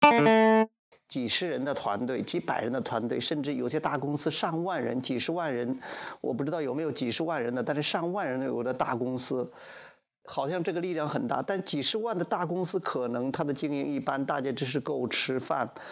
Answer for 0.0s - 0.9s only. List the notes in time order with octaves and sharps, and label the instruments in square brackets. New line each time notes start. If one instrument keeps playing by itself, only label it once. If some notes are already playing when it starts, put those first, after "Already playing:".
[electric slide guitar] D4
A#3
D3
A3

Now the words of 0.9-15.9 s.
几十人的团队，几百人的团队，甚至有些大公司上万人、几十万人，我不知道有没有几十万人的，但是上万人有的大公司，好像这个力量很大。但几十万的大公司可能它的经营一般，大家只是够吃饭，